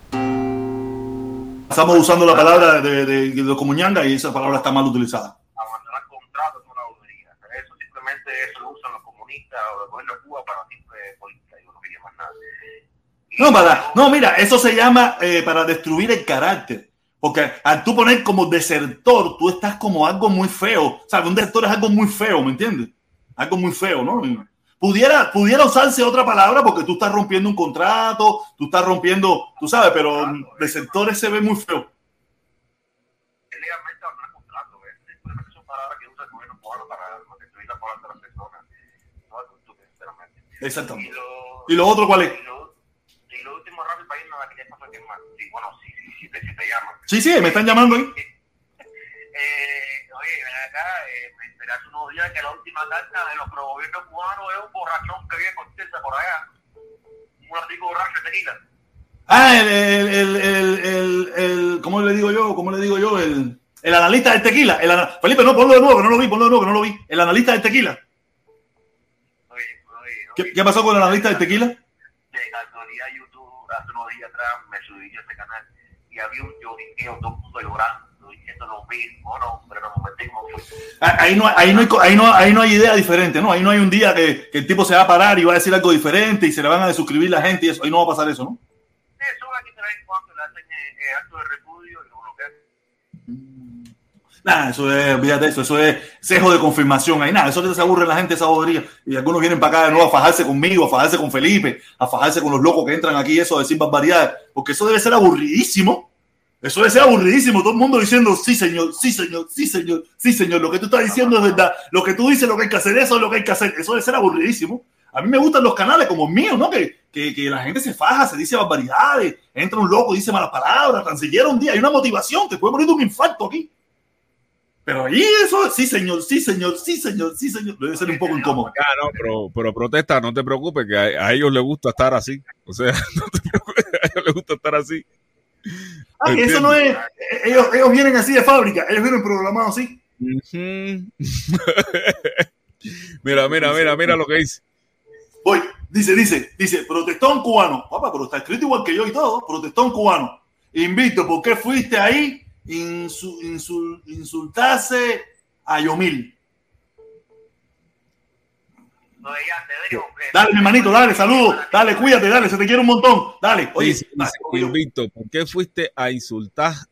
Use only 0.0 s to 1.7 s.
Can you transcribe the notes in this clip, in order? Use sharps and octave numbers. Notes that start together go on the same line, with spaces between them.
A#2 C4 G4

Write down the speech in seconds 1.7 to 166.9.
Estamos usando la palabra de, de, de los comuñanga y esa palabra está mal utilizada. abandonar contratos es una bobería. Eso simplemente eso lo usan los comunistas o el gobierno de Cuba para simple política. Yo no quería más nada. Y No, para, no, mira, eso se llama eh, para destruir el carácter. Porque al tú poner como desertor, tú estás como algo muy feo. O sea, un desertor es algo muy feo, ¿me entiendes? Algo muy feo, ¿no? Pudiera, pudiera usarse otra palabra porque tú estás rompiendo un contrato, tú estás rompiendo, tú sabes, pero desertores se ve muy feo. es legalmente abandonar contratos. Es simplemente sí. Sí, me están llamando ahí. Eh, oye, ven acá, eh, me enteré hace unos días que la última carta de los gobiernos cubanos es un borrachón que viene con por allá. Un amigo borracho de tequila. Ah, el, el, el, el, ¿cómo le digo yo? ¿Cómo le digo yo? El, el analista del tequila. El Felipe, no, ponlo de nuevo, que no lo vi, ponlo de nuevo, que no lo vi. El analista del tequila. Oye, oye, ¿Qué, qué pasó con el analista del tequila? De casualidad YouTube hace unos días atrás me subí a este canal y había un lloriqueo, todo el mundo llorando, diciendo lo mismo, no, hombre, no me metí. Ah, Ahí no, ahí, no hay, ahí, no, ahí no hay idea diferente, ¿no? Ahí no hay un día que, que el tipo se va a parar y va a decir algo diferente y se le van a desuscribir la gente y eso. Ahí no va a pasar eso, ¿no? Eso aquí de vez en cuando le hacen eh, eh, acto de repudio y lo. Nada, eso es, de eso, eso es cejo de confirmación. Ahí nada, eso se aburre la gente esa bobería. Y algunos vienen para acá de nuevo a fajarse conmigo, a fajarse con Felipe, a fajarse con los locos que entran aquí, eso a decir barbaridades. Porque eso debe ser aburridísimo. Eso debe ser aburridísimo. Todo el mundo diciendo, sí, señor, sí, señor, sí, señor, sí, señor. Lo que tú estás diciendo es verdad. Lo que tú dices, lo que hay que hacer, eso es lo que hay que hacer. Eso debe ser aburridísimo. A mí me gustan los canales como el mío, ¿no? Que, que, que la gente se faja, se dice barbaridades, entra un loco, dice malas palabras, tan un día hay una motivación, te puede morir de un infarto aquí. Pero ahí eso, sí señor, sí señor, sí señor, sí señor, debe ser un poco incómodo. Ah, no, pero, pero protesta, no te preocupes, que a, a ellos les gusta estar así. O sea, no te preocupes, a ellos les gusta estar así. Ah, que eso no es, ellos, ellos vienen así de fábrica, ellos vienen programados así. Mira, mira, mira, mira lo que dice. Voy, dice, dice, dice, protestón cubano. Papá, pero está escrito igual que yo y todo, protestón cubano. Invito, ¿por qué fuiste ahí? Insu- insul- insultarse a Yomil. Eh, Dale, mi hermanito, dale, saludos, dale, cuídate, dale, se te quiere un montón. Dale, oye, Dice, dice, Invicto, ¿por qué fuiste a insultar